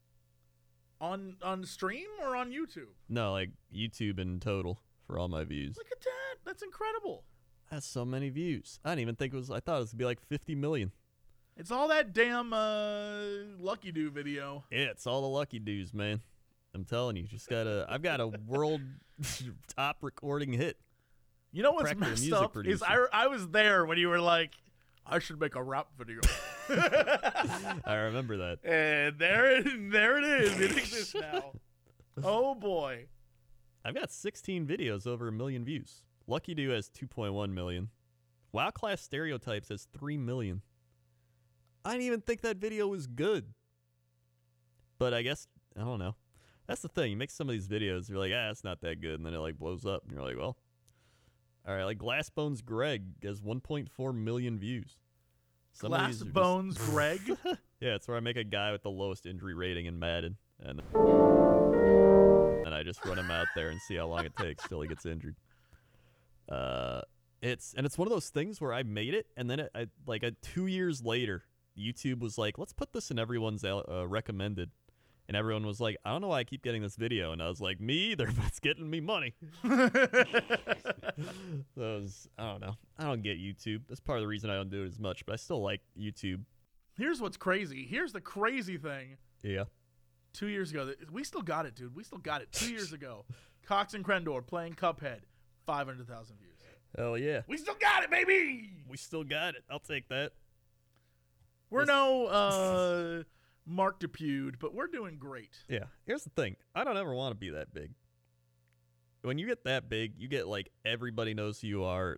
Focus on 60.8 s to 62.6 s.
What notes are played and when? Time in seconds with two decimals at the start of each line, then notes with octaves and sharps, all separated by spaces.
60.94 A1 G2 F3 A3 D4 A4
61.73 D#2 D#3 G3 A#4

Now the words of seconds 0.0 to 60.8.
On on stream or on YouTube? No, like YouTube in total for all my views. Look at that. That's incredible. That's so many views. I didn't even think it was. I thought it was gonna be like 50 million. It's all that damn uh, Lucky Do video. Yeah, it's all the lucky dudes, man. I'm telling you, just got a. I've got a world top recording hit. You know what's the messed up is I, I was there when you were like, I should make a rap video, I remember that. and there it there it is. It exists now. Oh boy. I've got 16 videos over a million views. Lucky Do has 2.1 million WoW Class Stereotypes has 3 million. I didn't even think that video was good. But I guess, I don't know. That's the thing. You make some of these videos, you're like, ah, it's not that good. And then it like blows up. And you're like, well, all right. Like Glassbones Greg has 1.4 million views. Some of Glass just- Bones Greg. yeah, it's where I make a guy with the lowest injury rating in Madden, and